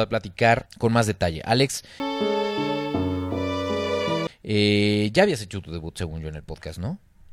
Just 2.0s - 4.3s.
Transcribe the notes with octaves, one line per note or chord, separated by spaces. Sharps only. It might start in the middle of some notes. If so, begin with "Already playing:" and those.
Already playing: C#4 A4 C#5
G#3
D3
F#2
F#2 B4 D5
G#3
E3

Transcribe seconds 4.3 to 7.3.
eh, ya habías hecho tu debut según yo en el podcast, ¿no?